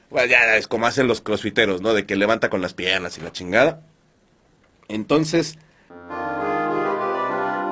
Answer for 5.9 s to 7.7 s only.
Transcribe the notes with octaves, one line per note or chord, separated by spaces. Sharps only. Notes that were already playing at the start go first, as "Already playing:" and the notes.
Already playing: F2
D#3 D4 F4
G#3 F4 G#4
C3 F4 G#4
G4 B4
C3 G4 B4
B4 D5
G3 D4 F4